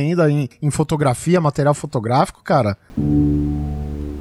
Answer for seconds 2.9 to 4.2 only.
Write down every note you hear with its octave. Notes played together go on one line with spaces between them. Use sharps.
D2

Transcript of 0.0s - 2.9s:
ainda em, em fotografia, material fotográfico, cara.